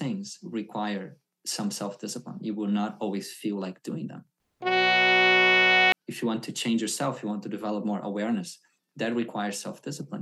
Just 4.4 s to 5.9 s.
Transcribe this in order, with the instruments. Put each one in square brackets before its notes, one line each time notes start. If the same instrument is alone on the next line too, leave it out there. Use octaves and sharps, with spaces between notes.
[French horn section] B2 F#3 F#4